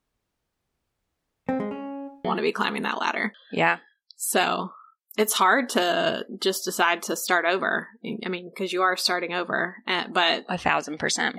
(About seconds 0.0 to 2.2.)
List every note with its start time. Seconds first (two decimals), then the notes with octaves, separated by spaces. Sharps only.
1.49 C4
1.60 G#3
1.71 C#4